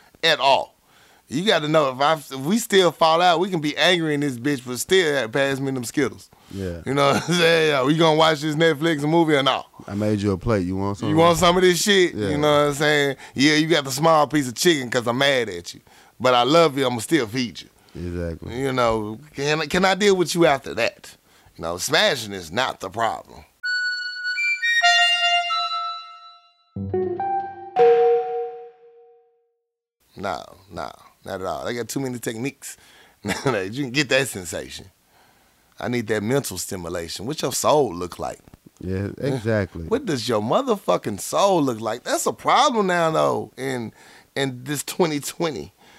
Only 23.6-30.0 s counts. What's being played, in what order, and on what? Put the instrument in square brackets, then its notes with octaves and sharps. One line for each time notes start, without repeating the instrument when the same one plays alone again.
[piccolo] F#6
F#6
D7
A#6
F5
F7
F5
E6
[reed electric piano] G2
F#4
F4
G5
[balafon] A#4 F#5